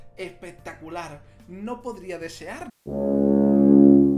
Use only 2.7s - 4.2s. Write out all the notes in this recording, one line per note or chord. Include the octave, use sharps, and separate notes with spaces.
C#2